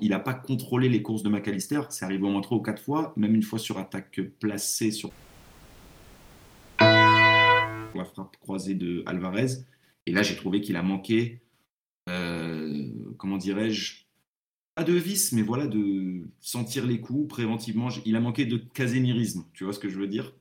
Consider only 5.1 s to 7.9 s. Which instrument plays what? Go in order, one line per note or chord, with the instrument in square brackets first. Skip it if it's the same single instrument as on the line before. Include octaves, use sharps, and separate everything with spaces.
[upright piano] A2 [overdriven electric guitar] B4 [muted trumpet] B5